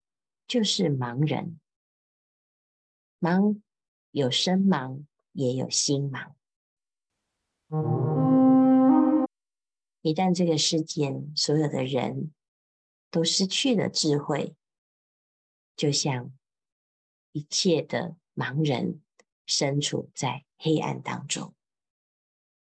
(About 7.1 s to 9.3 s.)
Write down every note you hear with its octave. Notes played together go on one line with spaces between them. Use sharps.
D#3
A#2
C3
D#3
C4
D#4
C4